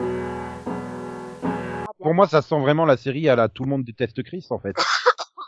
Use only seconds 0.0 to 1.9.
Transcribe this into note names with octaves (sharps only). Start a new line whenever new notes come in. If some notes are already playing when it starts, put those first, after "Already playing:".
Already playing: E1 E2 B2 F#3 B3
E1 E2 B2 F#3 B3
E1 E2 B2 F#3 B3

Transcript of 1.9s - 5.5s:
Pour moi, ça sent vraiment la série à la tout le monde déteste Chris en fait.